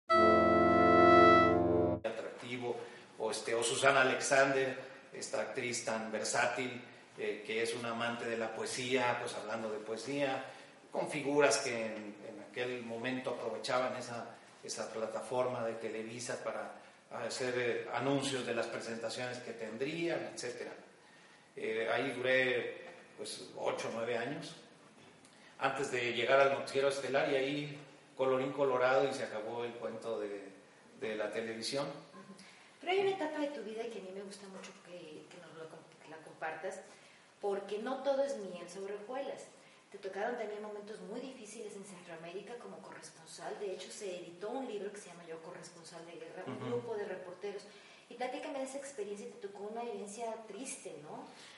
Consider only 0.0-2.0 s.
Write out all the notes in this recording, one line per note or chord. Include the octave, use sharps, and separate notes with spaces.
F2 A2 F4 E5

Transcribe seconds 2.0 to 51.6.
atractivo. O, este, o Susana Alexander, esta actriz tan versátil, eh, que es una amante de la poesía, pues hablando de poesía con figuras que en, aquel momento aprovechaban esa, esa, plataforma de Televisa para hacer eh, anuncios de las presentaciones que tendrían, etc. Eh, ahí duré pues 8 o 9 años antes de llegar al noticiero estelar y ahí colorín colorado y se acabó el cuento de, de la televisión. Pero hay una etapa de tu vida que a mí me gusta mucho que, que nos que la compartas, porque no todo es miel sobre hojuelas. Te tocaron también momentos muy difíciles en Centroamérica como corresponsal. De hecho, se editó un libro que se llama Yo Corresponsal de Guerra, un grupo de reporteros. Y platícame de esa experiencia, te tocó una vivencia triste, ¿no?